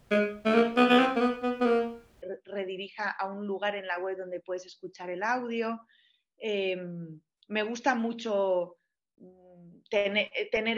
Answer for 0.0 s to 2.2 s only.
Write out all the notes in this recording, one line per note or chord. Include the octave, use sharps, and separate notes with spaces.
G#3
A3
A#3
B3
B3
C4
A#3
B3
B3
B3
A#3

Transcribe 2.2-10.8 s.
redirija a un lugar en la web donde puedes escuchar el audio. Em, me gusta mucho mm, tener